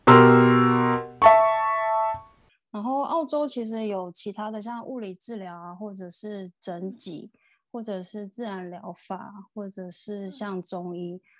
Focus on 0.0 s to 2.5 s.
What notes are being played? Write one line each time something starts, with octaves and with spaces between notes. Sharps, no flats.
B2 G4 A#4 C6 E6
E5 A5 C#6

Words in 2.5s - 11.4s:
然后澳洲其实有其他的像物理治疗啊，或者是整脊，或者是自然疗法，或者是像中医，